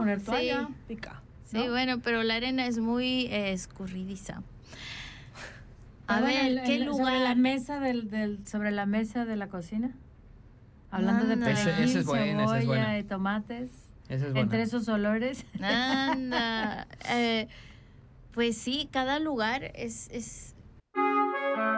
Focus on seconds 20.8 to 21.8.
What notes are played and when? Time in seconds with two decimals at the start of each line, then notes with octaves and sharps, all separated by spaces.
20.94 C#4 F#4 G#4
21.34 C#5
21.54 A3